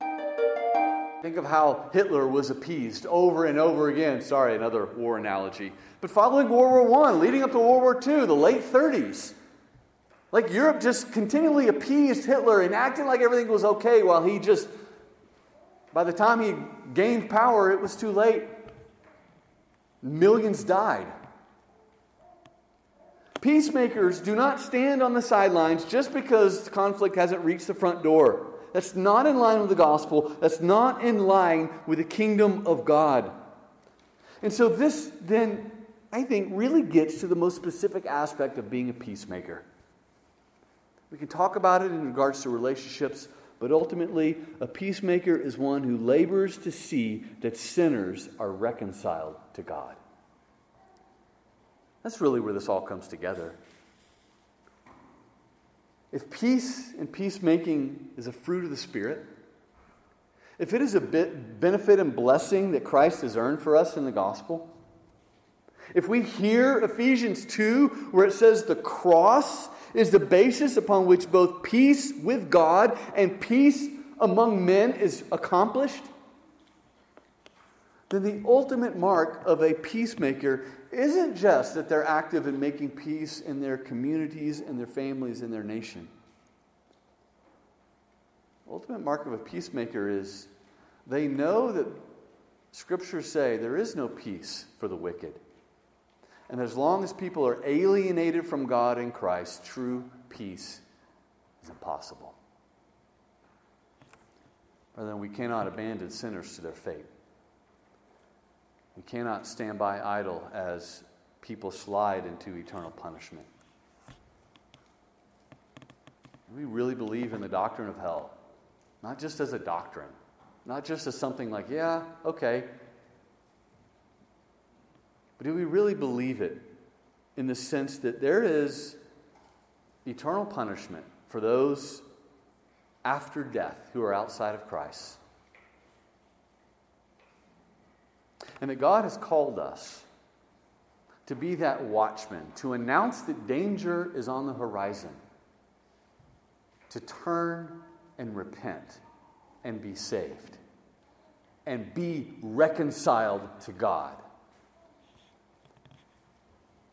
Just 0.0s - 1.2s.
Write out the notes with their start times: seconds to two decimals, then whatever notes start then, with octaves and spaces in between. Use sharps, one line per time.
0.01 D#4 G5
0.18 D5
0.38 A#4 D5
0.56 F5
0.74 D#4 G5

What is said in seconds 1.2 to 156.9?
Think of how Hitler was appeased over and over again. Sorry, another war analogy. But following World War I, leading up to World War II, the late 30s, Like Europe just continually appeased Hitler and acting like everything was okay while he just, by the time he gained power, it was too late. Millions died. Peacemakers do not stand on the sidelines just because conflict hasn't reached the front door. That's not in line with the gospel. That's not in line with the kingdom of God. And so, this then, I think, really gets to the most specific aspect of being a peacemaker. We can talk about it in regards to relationships, but ultimately, a peacemaker is one who labors to see that sinners are reconciled to God. That's really where this all comes together. If peace and peacemaking is a fruit of the Spirit, if it is a benefit and blessing that Christ has earned for us in the gospel, if we hear Ephesians 2, where it says the cross is the basis upon which both peace with God and peace among men is accomplished, then the ultimate mark of a peacemaker isn't just that they're active in making peace in their communities and their families and their nation. Ultimate mark of a peacemaker is they know that scriptures say there is no peace for the wicked. And as long as people are alienated from God in Christ, true peace is impossible. Brethren, we cannot abandon sinners to their fate. We cannot stand by idle as people slide into eternal punishment. We really believe in the doctrine of hell, not just as a doctrine, not just as something like, yeah, okay. But do we really believe it in the sense that there is eternal punishment for those after death who are outside of Christ? And that God has called us to be that watchman, to announce that danger is on the horizon, to turn and repent and be saved, and be reconciled to God.